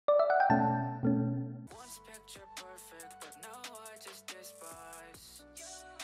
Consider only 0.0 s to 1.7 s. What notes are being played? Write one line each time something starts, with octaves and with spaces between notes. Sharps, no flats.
D5
E5
F#5
G5
B2 A3 C#4 A5
B2 A3 C#4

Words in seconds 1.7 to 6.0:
Once picture perfect, but now I just despise